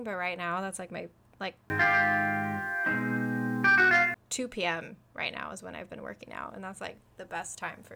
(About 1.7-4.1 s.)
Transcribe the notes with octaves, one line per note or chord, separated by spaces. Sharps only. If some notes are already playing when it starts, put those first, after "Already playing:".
Already playing: G#2 D#3 G#3 C4
F4 G4
B2 G#3 C4 D#4
G4
F#4
F4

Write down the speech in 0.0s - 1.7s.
But right now, that's like my like